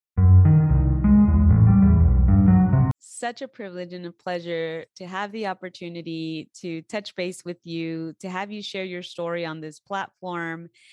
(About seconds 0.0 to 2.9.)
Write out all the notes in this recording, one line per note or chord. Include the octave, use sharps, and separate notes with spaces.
F#2
D#3
C2
G#3
E2
A1
G3
E2
B1
G2
F#3
C3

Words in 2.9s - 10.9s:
such a privilege and a pleasure to have the opportunity to touch base with you, to have you share your story on this platform,